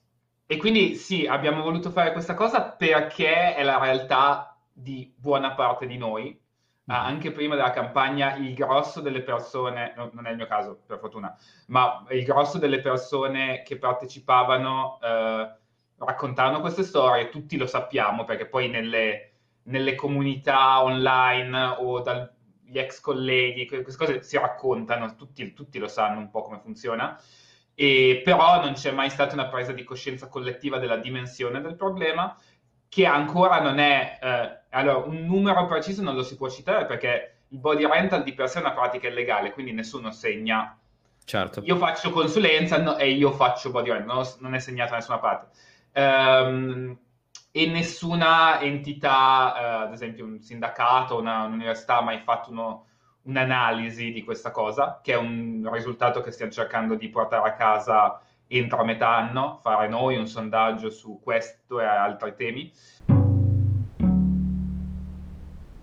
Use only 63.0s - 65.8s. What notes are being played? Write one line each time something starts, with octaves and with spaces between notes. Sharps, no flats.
G2 B2 B3 C#4
D2 F#3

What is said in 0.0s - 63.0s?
e quindi sì, abbiamo voluto fare questa cosa perché è la realtà di buona parte di noi, Ah, anche prima della campagna il grosso delle persone, no, non è il mio caso per fortuna, ma il grosso delle persone che partecipavano eh, raccontavano queste storie, tutti lo sappiamo perché poi nelle, nelle comunità online o dagli ex colleghi, queste cose si raccontano, tutti, tutti lo sanno un po' come funziona. E, però non c'è mai stata una presa di coscienza collettiva della dimensione del problema che ancora non è... Eh, allora, un numero preciso non lo si può citare perché il body rental di per sé è una pratica illegale, quindi nessuno segna. Certo. Io faccio consulenza no, e io faccio body rental, non, non è segnato da nessuna parte. Um, e nessuna entità, uh, ad esempio un sindacato, una, un'università, ha mai fatto uno, un'analisi di questa cosa, che è un risultato che stiamo cercando di portare a casa entro metà anno, fare noi un sondaggio su questo e altri temi.